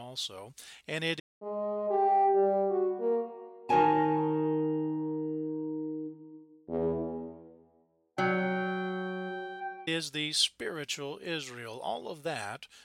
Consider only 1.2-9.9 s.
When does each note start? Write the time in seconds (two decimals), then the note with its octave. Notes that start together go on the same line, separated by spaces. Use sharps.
1.42 G#3
1.90 G4
2.35 G3
2.70 F#4
3.00 A#3
3.69 D#3 D#4 A#4 C#5 G#5 A5
6.69 E2
8.18 F#3 G5